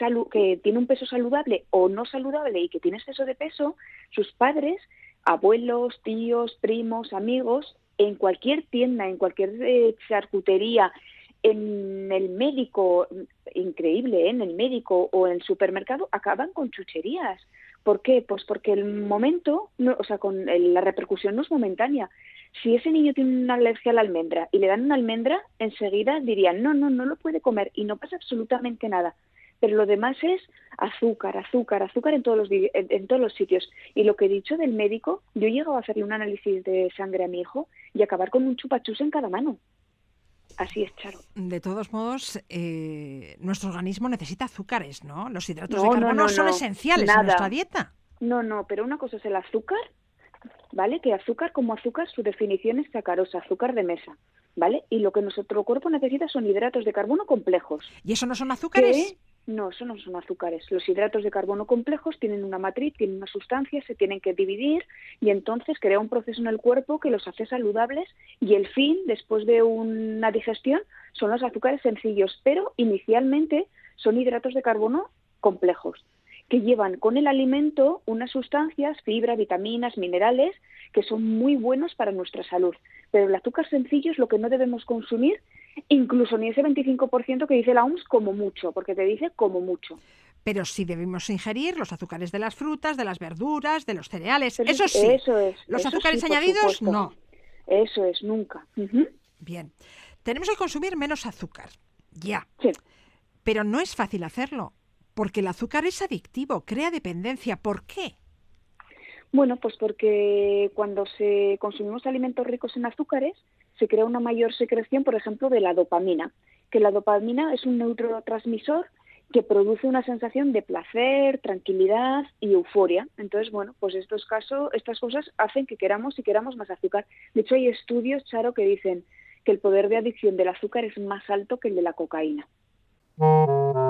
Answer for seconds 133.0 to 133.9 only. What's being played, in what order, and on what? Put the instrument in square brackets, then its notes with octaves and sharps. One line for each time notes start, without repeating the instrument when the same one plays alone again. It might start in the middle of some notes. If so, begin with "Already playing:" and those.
[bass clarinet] D#3
C#3
C3